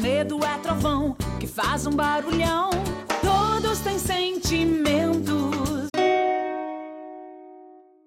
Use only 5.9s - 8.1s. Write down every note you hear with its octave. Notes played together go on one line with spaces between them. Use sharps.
D#4 F#4